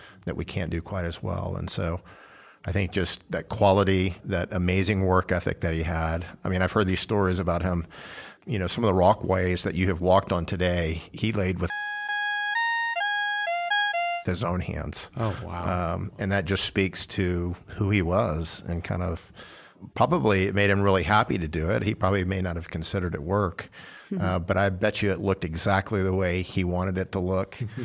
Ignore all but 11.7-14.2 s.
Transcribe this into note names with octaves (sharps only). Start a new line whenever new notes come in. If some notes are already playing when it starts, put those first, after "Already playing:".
Already playing: G#5
G#5
A#5
F5
G#5
F5
G#5
F5